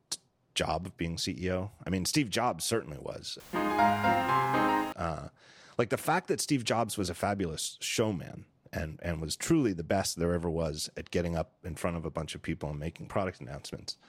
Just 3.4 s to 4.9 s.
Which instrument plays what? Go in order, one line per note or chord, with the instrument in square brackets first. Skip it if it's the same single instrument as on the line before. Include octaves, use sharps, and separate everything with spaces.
[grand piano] F3 G#3 D#4
G#5
G#2 F5 A#5
F3 C4 F5 A#5
C3 G#5 C6
G#3 C4 D#4
A#5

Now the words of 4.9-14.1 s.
Uh, like the fact that Steve Jobs was a fabulous showman and and was truly the best there ever was at getting up in front of a bunch of people and making product announcements.